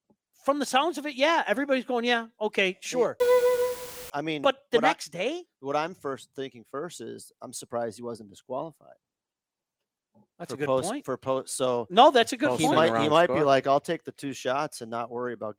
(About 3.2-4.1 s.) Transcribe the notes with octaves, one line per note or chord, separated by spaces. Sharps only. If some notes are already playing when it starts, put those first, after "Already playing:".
Already playing: B4